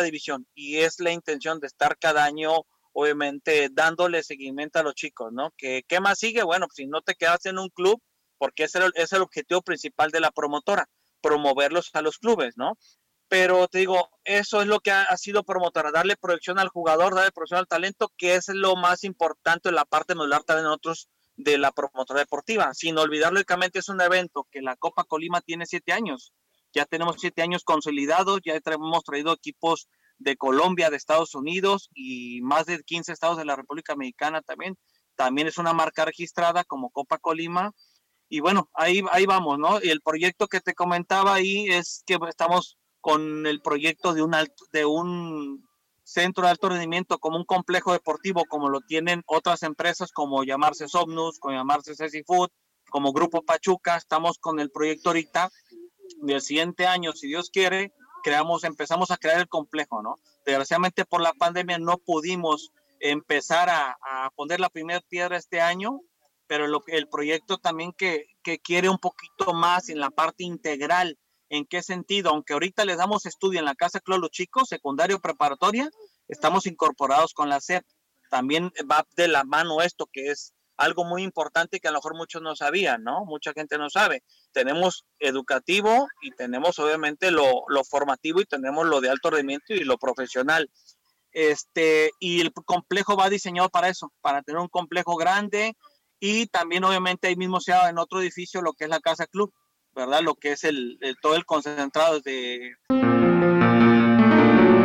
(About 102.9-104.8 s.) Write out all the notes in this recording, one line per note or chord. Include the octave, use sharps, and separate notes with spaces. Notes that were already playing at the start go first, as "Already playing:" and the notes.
Already playing: C4
A#2
F3
F3
A#2
A#2
A#2
A3
D#4
A#2 D4
F#3